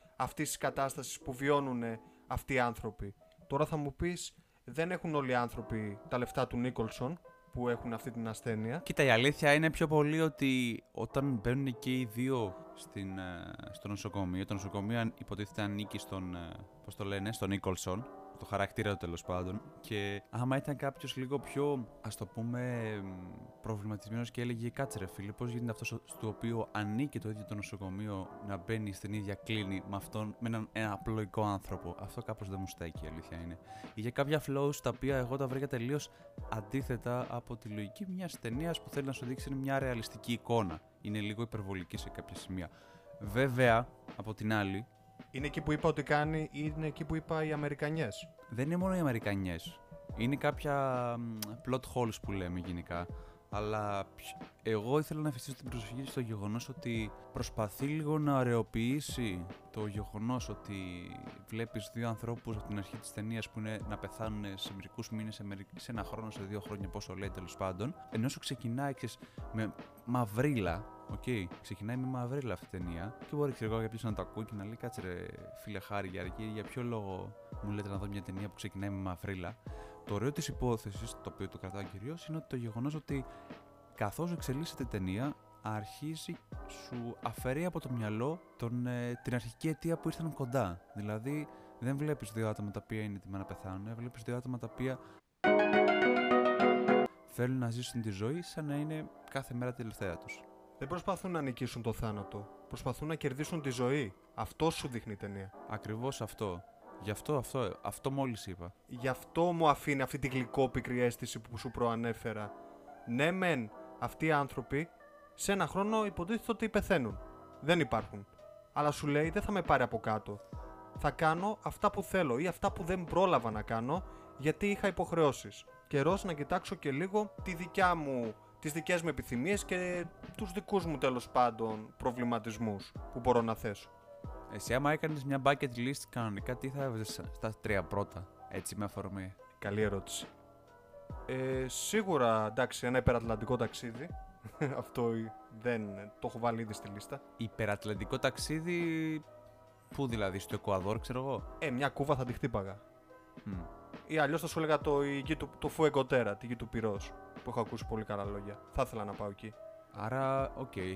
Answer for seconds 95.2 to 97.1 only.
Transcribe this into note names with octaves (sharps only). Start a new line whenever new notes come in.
G#3 D#4 F#4 F#5
G#5
G#3 D#4 F#4 F#5
F5
B3 F#4 F#5
F5
B3 F#4 D#5
D#5
G#3 B3 F#4 F5
G#3 B3 F#4 F5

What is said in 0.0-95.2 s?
αυτής της κατάστασης που βιώνουν αυτοί οι άνθρωποι. Τώρα θα μου πεις, δεν έχουν όλοι οι άνθρωποι τα λεφτά του Νίκολσον που έχουν αυτή την ασθένεια; Κοίτα, η αλήθεια είναι πιο πολύ ότι όταν μπαίνουν και οι δύο στην, ε, στο νοσοκομείο, το νοσοκομείο αν- υποτίθεται ανήκει στον, ε, πώς το λένε, στον Νίκολσον, το χαρακτήρα του τέλος πάντων. Και άμα ήταν κάποιος λίγο πιο, ας το πούμε, προβληματισμένος και έλεγε Κάτσε ρε φίλε, πώς γίνεται αυτός στο οποίο ανήκει το ίδιο το νοσοκομείο να μπαίνει στην ίδια κλίνη με αυτόν, με έναν ένα απλοϊκό άνθρωπο. Αυτό κάπως δεν μου στέκει, η αλήθεια είναι. Είχε κάποια flows τα οποία εγώ τα βρήκα τελείως αντίθετα από τη λογική μιας ταινίας που θέλει να σου δείξει μια ρεαλιστική εικόνα. Είναι λίγο υπερβολική σε κάποια σημεία. Βέβαια, από την άλλη, Είναι εκεί που είπα ότι κάνει ή είναι εκεί που είπα οι Αμερικανιές. δεν είναι μόνο οι Αμερικανιές. Είναι κάποια μ, plot holes που λέμε γενικά. Αλλά π- εγώ ήθελα να εφιστήσω την προσοχή στο γεγονός ότι προσπαθεί λίγο να αραιοποιήσει το γεγονός ότι βλέπεις δύο ανθρώπους από την αρχή της ταινίας που είναι να πεθάνουν σε μερικούς μήνες, σε, μερι- σε ένα χρόνο, σε δύο χρόνια, πόσο λέει τέλος πάντων. Ενώ σου ξεκινάει ξέρεις, με μαυρίλα, οκ, ξεκινάει με μαυρίλα αυτή η ταινία και μπορεί ξέρω εγώ κάποιος να το ακούει και να λέει κάτσε ρε φίλε Χάρη, Γιώργη, για ποιο λόγο μου λέτε να δω μια ταινία που ξεκινάει με μαυρίλα. Το ωραίο της υπόθεσης, το οποίο το κρατάω κυρίως, είναι ότι το γεγονός ότι καθώς εξελίσσεται η ταινία, αρχίζει, σου αφαιρεί από το μυαλό τον, ε, την αρχική αιτία που ήρθαν κοντά. Δηλαδή, δεν βλέπεις δύο άτομα τα οποία είναι έτοιμα να πεθάνουν, βλέπεις δύο άτομα τα οποία